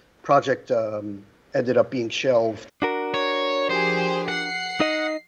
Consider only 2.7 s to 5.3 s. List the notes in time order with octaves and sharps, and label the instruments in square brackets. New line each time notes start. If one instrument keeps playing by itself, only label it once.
[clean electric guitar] D4 F#4 A#4
[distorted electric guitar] C#5
[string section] F3 G4 G#4 [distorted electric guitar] C5
[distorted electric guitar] F#5 [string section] C7
[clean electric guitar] D#4 D#5